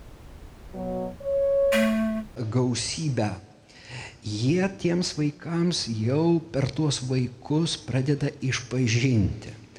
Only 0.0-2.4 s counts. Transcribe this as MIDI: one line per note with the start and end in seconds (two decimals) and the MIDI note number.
0.74 1.09 47
0.74 1.09 54
1.22 1.91 73
1.73 2.18 57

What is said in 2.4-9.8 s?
gausybę. Jie tiems vaikams jau per tuos vaikus pradeda išpažinti.